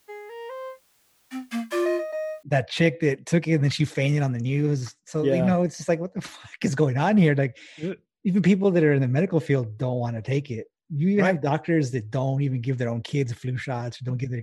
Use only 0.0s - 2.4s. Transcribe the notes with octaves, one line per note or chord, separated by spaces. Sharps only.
G#4
A#4
C5
C4
A#3
F4 D5
D#5
D#5
D#5